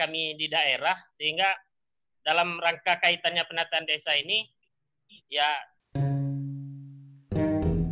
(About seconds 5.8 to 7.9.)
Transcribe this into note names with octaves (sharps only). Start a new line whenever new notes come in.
C#3
G2 D#3
F1 E2